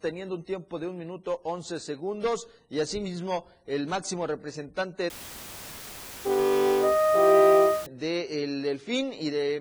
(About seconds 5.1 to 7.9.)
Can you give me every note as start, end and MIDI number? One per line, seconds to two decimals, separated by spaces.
6.26 6.89 50
6.26 6.89 59
6.26 6.89 67
6.83 7.84 75
7.14 7.68 53
7.14 7.68 64
7.14 7.68 67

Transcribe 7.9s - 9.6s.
del Delfín y de